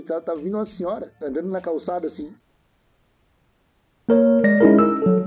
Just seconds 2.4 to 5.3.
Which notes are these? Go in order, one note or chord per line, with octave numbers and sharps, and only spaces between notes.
A#3 A#4 C#5
G#3 D5 A#6
G#3 C#4 D#4 E4 G#4 A#4
E6
F#3 A4